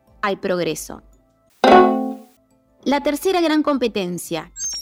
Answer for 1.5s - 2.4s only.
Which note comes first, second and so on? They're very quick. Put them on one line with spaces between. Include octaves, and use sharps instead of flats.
C4 A3 F#4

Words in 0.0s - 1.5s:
al progreso.